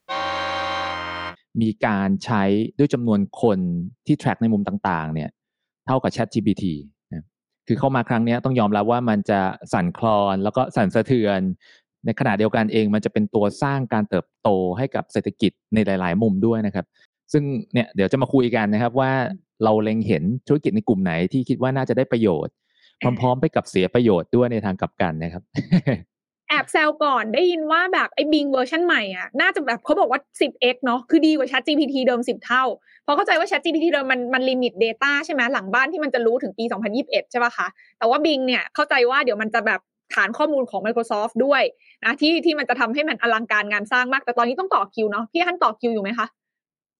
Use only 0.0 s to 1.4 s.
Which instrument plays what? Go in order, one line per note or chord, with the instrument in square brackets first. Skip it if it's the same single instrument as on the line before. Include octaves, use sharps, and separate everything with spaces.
[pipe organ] F2 D#4 C6 [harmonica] C#5 G5